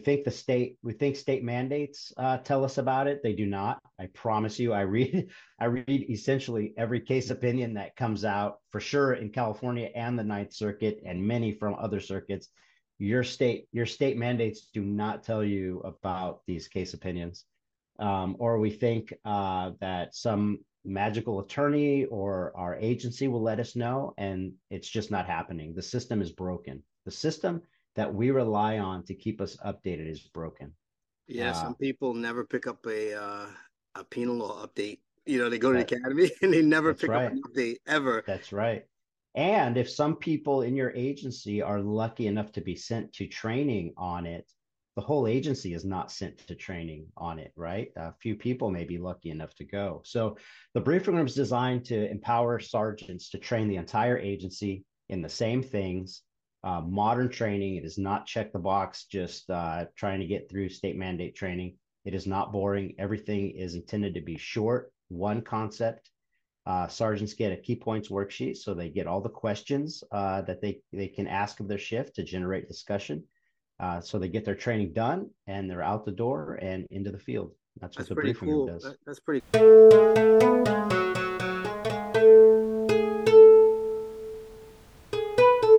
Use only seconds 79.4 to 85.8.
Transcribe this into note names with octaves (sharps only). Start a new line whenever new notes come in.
A3
G#3
A3
B3
G#3
F#3
F#3
F#3
G#3
A3
G#3
A3
G#4
A4
G#4
B4
A4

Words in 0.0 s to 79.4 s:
think the state, we think state mandates uh, tell us about it. They do not. I promise you. I read, I read essentially every case opinion that comes out for sure in California and the Ninth Circuit and many from other circuits. Your state, your state mandates do not tell you about these case opinions. Um, or we think uh, that some magical attorney or our agency will let us know and it's just not happening. The system is broken. The system that we rely on to keep us updated is broken. Yeah uh, some people never pick up a uh a penal law update. You know they go to That- the academy and they never pick right. up an update ever. That's right. And if some people in your agency are lucky enough to be sent to training on it the whole agency is not sent to training on it right? A few people may be lucky enough to go. So the briefing room is designed to empower sergeants to train the entire agency in the same things. Uh, modern training it is not check the box just uh, trying to get through state mandate training. It is not boring. Everything is intended to be short one concept. Uh, sergeants get a key points worksheet so they get all the questions uh, that they, they can ask of their shift to generate discussion uh, so they get their training done and they're out the door and into the field. That's what the pretty briefing cool. room does that's pretty